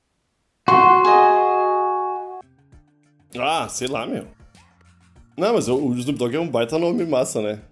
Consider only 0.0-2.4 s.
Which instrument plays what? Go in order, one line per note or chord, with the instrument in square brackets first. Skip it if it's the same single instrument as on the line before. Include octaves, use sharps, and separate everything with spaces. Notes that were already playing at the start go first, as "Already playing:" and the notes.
[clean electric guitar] F#4 [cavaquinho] C6
[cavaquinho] G#4 D#5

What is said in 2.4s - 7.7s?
Ah, sei lá, meu. Não, mas o, o Snoop Dogg é um baita nome massa, né?